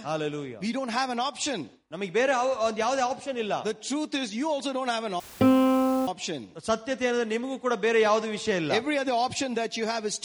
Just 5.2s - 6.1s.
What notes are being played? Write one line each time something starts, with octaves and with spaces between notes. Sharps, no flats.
C4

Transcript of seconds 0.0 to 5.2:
Hallelujah. We don't have an option. ನಮಗೆ ಬೇರೆ ಯಾವ- ಒಂದ್ ಯಾವುದೇ ಆಪ್ಷನ್ ಇಲ್ಲ The truth is, you also don't have an